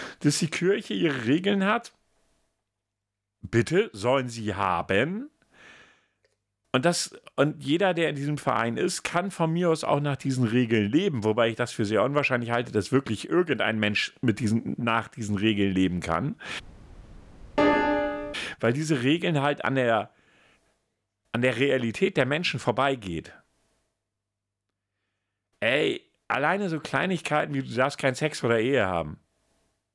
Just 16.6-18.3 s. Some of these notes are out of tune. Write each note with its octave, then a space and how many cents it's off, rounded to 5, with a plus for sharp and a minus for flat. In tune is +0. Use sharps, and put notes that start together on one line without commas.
D4 +0 G#4 +0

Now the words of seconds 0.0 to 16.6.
dass die Kirche ihre Regeln hat. Bitte sollen sie haben. Und, das, und jeder, der in diesem Verein ist, kann von mir aus auch nach diesen Regeln leben, wobei ich das für sehr unwahrscheinlich halte, dass wirklich irgendein Mensch mit diesen, nach diesen Regeln leben kann,